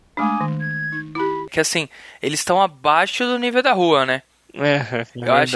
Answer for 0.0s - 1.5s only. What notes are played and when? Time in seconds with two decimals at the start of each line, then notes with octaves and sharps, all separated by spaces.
0.17 G#3 A3 D4 G#5 D6 D#6
0.41 D#3
0.60 G#6
0.92 D#4
1.15 E4 G4 B5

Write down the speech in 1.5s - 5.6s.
Que assim, eles estão abaixo do nível da rua, né? É, é Eu verdade.